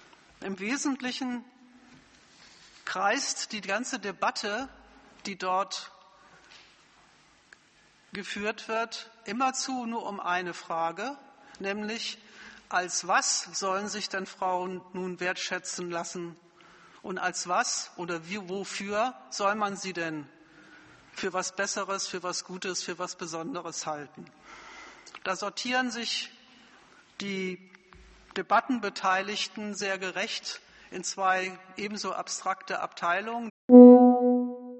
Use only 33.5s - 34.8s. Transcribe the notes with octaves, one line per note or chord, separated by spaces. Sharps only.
B3